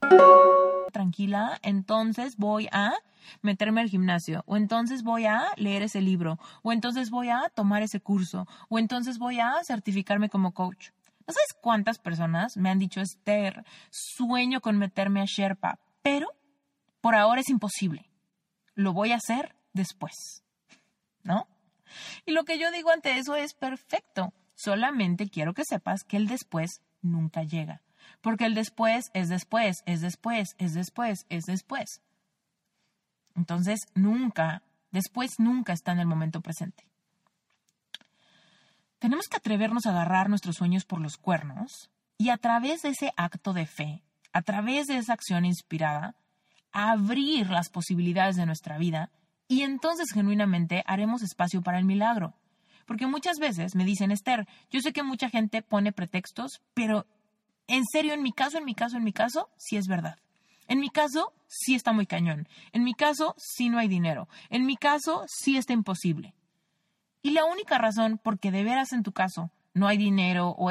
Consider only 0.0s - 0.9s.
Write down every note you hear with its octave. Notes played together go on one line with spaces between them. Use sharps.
C#4
F#4
C#5